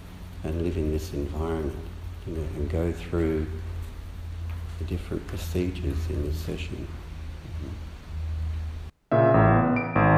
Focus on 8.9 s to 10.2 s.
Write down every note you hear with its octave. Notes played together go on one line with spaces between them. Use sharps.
A#2 C#3 E5
A1
B3
D7
G#1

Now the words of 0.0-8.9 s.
and live in this environment, you know, and go through the different procedures in this session.